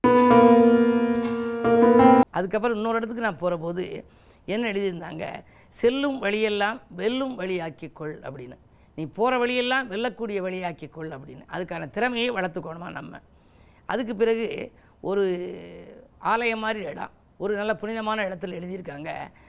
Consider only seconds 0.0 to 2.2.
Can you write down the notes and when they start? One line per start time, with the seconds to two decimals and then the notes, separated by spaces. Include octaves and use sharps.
0.04 B3
0.30 A#3
1.64 A#3
1.82 B3
1.99 C4